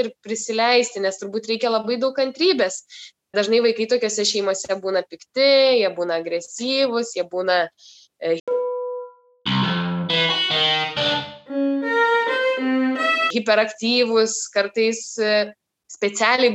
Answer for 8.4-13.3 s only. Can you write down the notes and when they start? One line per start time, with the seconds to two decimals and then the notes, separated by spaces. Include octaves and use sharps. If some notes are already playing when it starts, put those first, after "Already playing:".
8.48 B4
9.46 C2
9.64 F2
10.10 E3
10.30 F#4
10.51 D#3
10.97 C#2 D4
11.48 C#4
11.84 A#4
12.29 C5
12.60 C4
12.97 E5